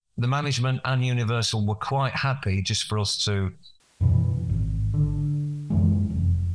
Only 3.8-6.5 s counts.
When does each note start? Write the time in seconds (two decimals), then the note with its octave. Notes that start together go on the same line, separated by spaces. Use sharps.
4.01 F#2 B2 E3
4.49 G#1
4.94 D3
5.70 F#2 E3 G#3
6.10 F1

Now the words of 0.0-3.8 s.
The management and Universal were quite happy just for us to